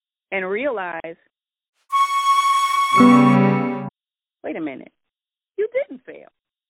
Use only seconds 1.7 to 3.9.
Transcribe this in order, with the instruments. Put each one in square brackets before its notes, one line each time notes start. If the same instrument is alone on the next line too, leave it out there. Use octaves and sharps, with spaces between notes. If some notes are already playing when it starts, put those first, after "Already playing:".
[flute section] C#6
[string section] C#3 G3 [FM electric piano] B3 E6 C#7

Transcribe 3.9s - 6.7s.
wait a minute, you didn't fail.